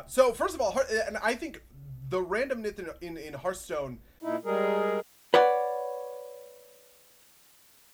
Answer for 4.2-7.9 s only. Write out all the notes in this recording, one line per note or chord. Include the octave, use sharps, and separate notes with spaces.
A#2 D#4 E4
G3 G#3 G#4 A#4
B4 C#5 D5 F#5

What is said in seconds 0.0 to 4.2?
So first of all, and I think the randomness in, in, in Hearthstone